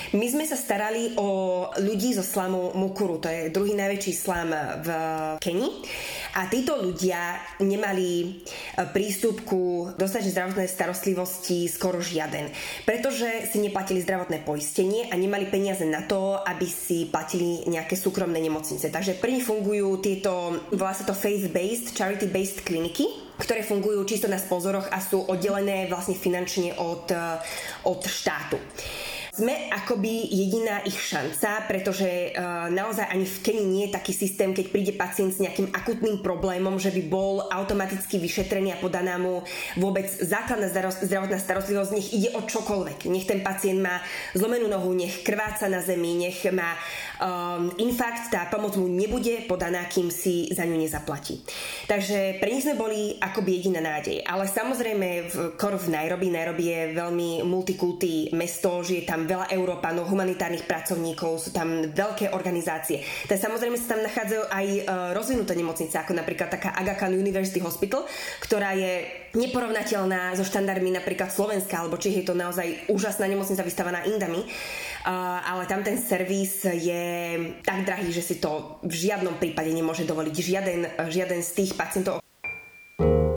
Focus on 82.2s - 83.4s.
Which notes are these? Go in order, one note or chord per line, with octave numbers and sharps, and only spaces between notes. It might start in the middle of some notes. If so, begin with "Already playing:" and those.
D7
D#2 G#4 A#4 C5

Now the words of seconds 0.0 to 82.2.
My sme sa starali o ľudí zo slamu Mukuru, to je druhý najväčší slam v Kenii. A títo ľudia nemali e, prístup ku dostačnej zdravotnej starostlivosti skoro žiaden. Pretože si neplatili zdravotné poistenie a nemali peniaze na to, aby si platili nejaké súkromné nemocnice. Takže pri nich fungujú tieto, volá sa to faith-based, charity-based kliniky, ktoré fungujú čisto na sponzoroch a sú oddelené vlastne finančne od, e, od štátu. Sme akoby jediná ich šanca, pretože uh, naozaj ani v Kenii nie je taký systém, keď príde pacient s nejakým akutným problémom, že by bol automaticky vyšetrený a podaná mu vôbec základná zdravotná starostlivosť, nech ide o čokoľvek. Nech ten pacient má zlomenú nohu, nech krváca na zemi, nech má um, infarkt, tá pomoc mu nebude podaná, kým si za ňu nezaplatí. Takže pre nich sme boli akoby jediná nádej. Ale samozrejme v Kor v Nairobi, Nairobi je veľmi multikulty mesto, žije tam veľa Európanov, humanitárnych pracovníkov, sú tam veľké organizácie. Tak samozrejme sa tam nachádzajú aj e, rozvinuté nemocnice, ako napríklad taká Aga Khan University Hospital, ktorá je neporovnateľná so štandardmi napríklad Slovenska, alebo či je to naozaj úžasná nemocnica vystavaná indami, ale tam ten servis je tak drahý, že si to v žiadnom prípade nemôže dovoliť žiaden, žiaden z tých pacientov,